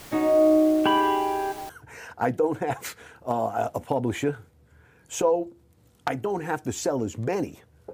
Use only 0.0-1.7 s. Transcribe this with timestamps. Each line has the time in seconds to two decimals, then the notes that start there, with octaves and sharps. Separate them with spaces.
0.11 C#4 D#4 F#4
0.86 G4 G#4 B5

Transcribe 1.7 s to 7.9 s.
I don't have uh, a publisher. So I don't have to sell as many.